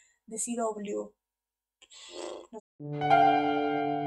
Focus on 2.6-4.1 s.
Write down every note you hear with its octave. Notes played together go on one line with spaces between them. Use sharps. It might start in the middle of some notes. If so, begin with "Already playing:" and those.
D3
F#5
F5 G5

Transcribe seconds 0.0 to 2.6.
de CW. No